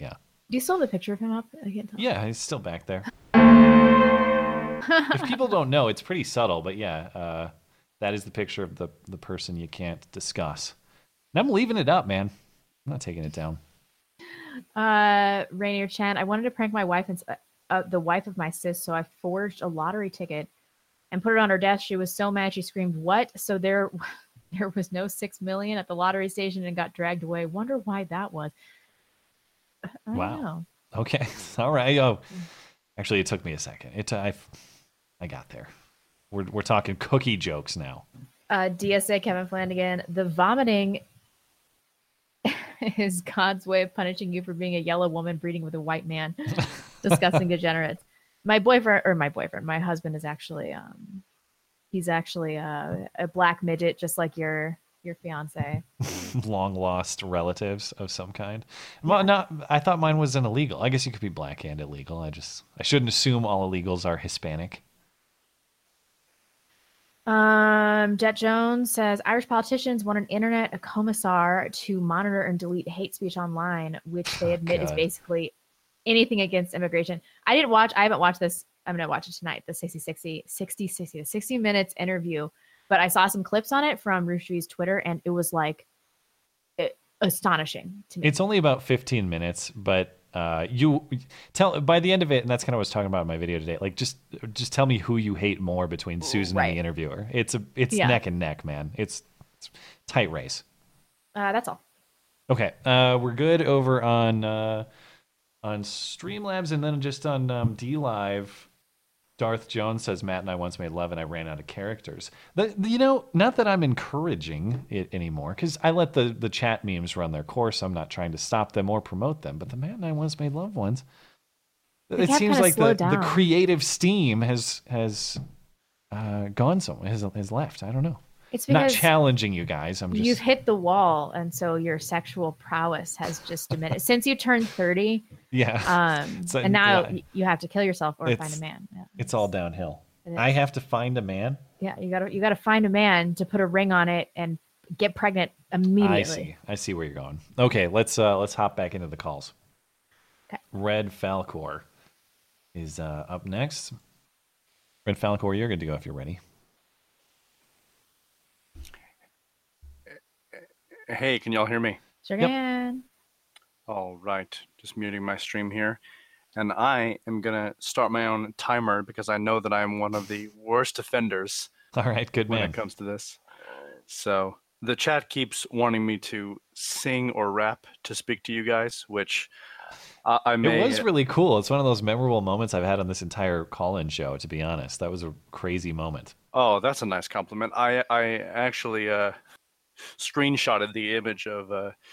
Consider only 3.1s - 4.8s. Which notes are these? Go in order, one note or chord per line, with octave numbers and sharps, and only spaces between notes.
D#2 A3 A#3 C5